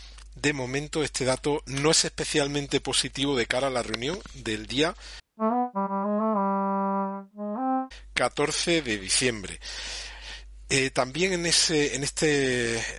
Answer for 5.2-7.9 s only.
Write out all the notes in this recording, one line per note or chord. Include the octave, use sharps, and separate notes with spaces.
A3
B3
G3
G3
G#3
A3
G3
G#3
C4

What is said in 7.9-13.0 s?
14 de diciembre. Eh, también en ese, en este,